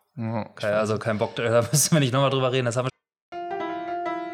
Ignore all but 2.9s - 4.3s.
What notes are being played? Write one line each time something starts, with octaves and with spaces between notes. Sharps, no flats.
F4
G4
E4
F4
F4
E4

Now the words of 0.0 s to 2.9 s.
Ja, kein, also kein Bock, da müssen wir nicht nochmal drüber reden, das haben wir